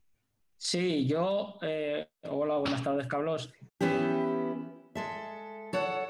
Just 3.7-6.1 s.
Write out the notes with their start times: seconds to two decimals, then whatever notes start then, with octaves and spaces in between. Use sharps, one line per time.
3.80 E3 B3 C#4 E4 G4
4.95 G#3 A4 E5
5.73 A4 C#5 F#5